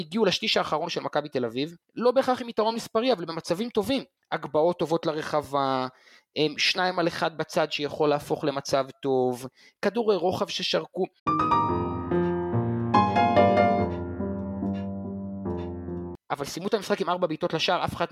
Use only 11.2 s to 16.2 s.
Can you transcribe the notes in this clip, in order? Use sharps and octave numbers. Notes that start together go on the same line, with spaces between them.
D#3 D6
D#6
A#5 D6
F2
F3
A#2
G2 G#5 C6
F5 G#5
G2 D5 F5
D5 F5
F2
G3
G2
G3
F2
F3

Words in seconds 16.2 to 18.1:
אבל סיימו את המשחק עם ארבע בעיטות לשער, אף אחת